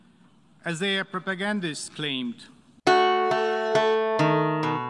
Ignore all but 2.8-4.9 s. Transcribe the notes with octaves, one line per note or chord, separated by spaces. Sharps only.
A3 F#4
A3
A3
D#3
B2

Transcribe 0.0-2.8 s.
as their propagandists claimed.